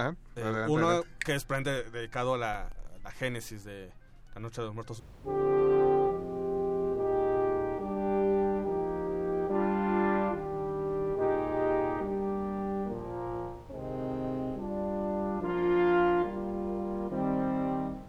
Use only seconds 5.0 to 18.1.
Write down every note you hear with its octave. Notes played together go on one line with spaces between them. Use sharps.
D3 F3 C4 G4
F3 G#3 C4 G4
A#2 G#3 D#4 G4
G3 D4 G4
F3 A#3 D#4 G4
G3 D4 F4
D#3 G3 D4 G4
A#2 G#3 D#4 G4
G3 A#3 D4 G4
A#2 F3 A#3
C3 D#3 G#3 C4
G3 D4 F4
F3 A#3 D4 F4
G3 A#3 F4
D#3 G3 C4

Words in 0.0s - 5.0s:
ajá, eh, adelante, uno adelante. que es precisamente dedicado a la, a la génesis de La Noche de los Muertos